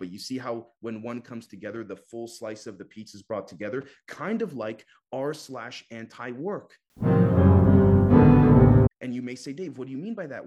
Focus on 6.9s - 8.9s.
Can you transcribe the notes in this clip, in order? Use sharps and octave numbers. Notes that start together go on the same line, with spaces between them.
A1 C3 D#3 F3 F#3 C4
F#2 A2 C#3 G3
G1 F2 C3 G3
G#1 C#2 B2 D3 D#3 B3
A1 D#2 C3